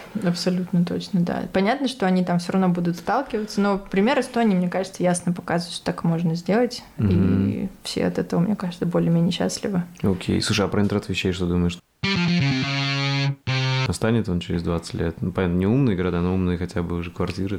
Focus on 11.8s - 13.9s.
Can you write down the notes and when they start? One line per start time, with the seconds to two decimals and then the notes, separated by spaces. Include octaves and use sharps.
12.04 G3
12.16 F3
12.28 F3
12.40 C#3
12.52 C3
12.63 C#3
13.48 C3